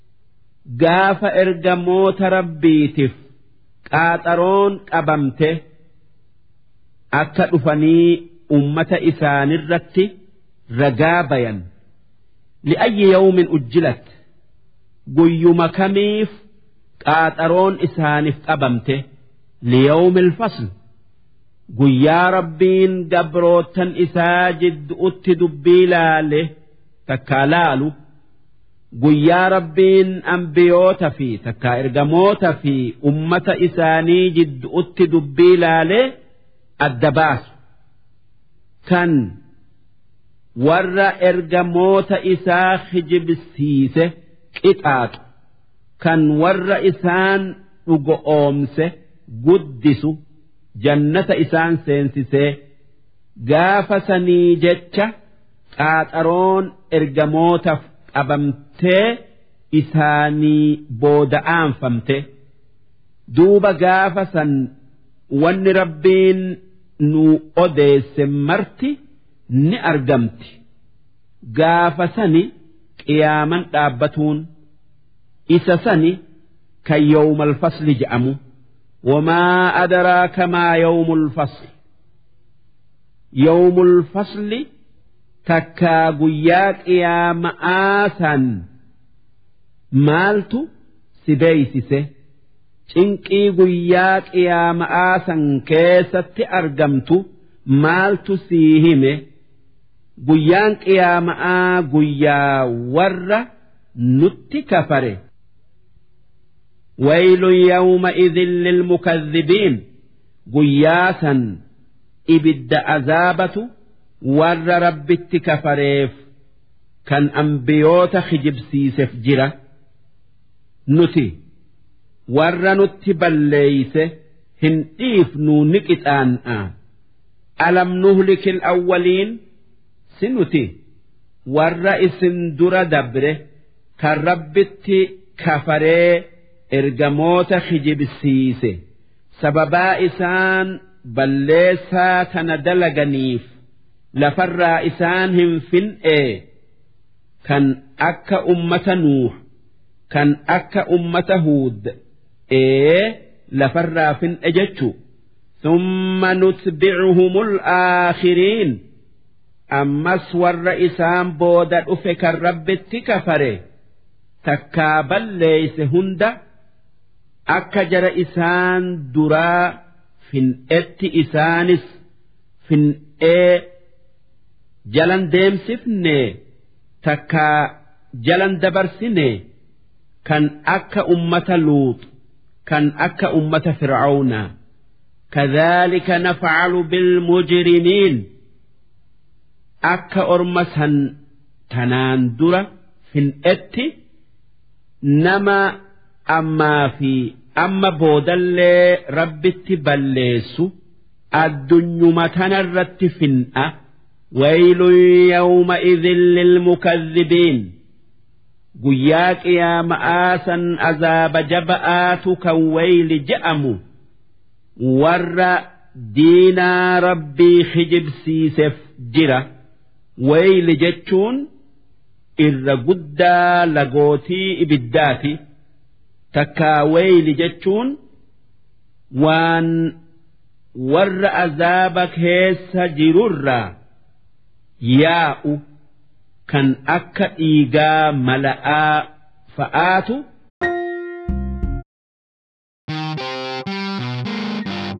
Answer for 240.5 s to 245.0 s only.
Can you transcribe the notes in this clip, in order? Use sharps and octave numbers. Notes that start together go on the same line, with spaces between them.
F4 A#6
C2
E1 C#4
D#3
G4 C5
G3
B2
G#3 A#3
G2 F4